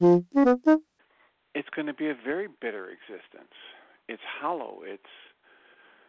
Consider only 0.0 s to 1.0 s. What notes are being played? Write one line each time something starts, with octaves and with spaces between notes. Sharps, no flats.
F3
C#4
B3
D#4